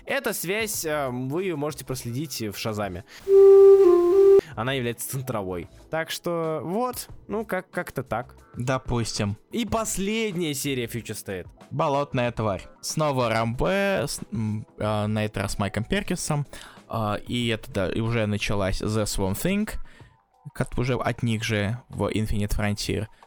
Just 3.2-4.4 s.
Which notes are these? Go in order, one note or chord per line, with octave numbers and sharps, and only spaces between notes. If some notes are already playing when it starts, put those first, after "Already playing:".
G4
G4
F4
G4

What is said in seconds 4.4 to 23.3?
Она является центровой. Так что вот, ну как как-то так. Допустим. И последняя серия Future State. Болотная тварь. Снова Рамбе, с, э, на этот раз Майком Перкисом. Э, и это да, и уже началась The Swamp Thing, как уже от них же в Infinite Frontier.